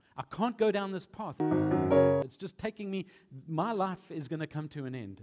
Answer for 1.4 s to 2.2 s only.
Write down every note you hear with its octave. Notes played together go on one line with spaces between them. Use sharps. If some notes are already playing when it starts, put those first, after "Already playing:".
Already playing: D#3 F#4 A#4
G#1
F#2
C#3 A#4 C#5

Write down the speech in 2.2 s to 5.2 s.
It's just taking me, my life is going to come to an end.